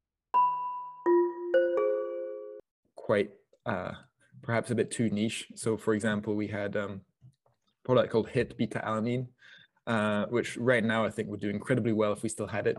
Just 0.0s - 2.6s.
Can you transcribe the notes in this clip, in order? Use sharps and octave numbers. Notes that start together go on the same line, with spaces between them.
B5
F4
C5
G#4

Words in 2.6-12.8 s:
quite uh, perhaps a bit too niche. So, for example, we had um, a product called Hit Beta Alanine, uh, which right now I think would do incredibly well if we still had it